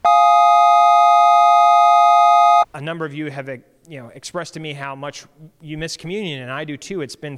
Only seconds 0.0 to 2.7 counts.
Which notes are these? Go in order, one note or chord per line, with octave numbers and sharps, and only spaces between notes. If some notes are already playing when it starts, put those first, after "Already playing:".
F5 G#5 D#6